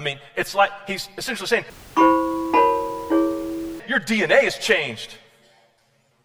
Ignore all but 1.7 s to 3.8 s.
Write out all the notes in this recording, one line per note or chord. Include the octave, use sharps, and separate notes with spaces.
E4 G4 C5 B5 C#6
F#4 A#4 C#5 A5 B5
E4 G#4 C#5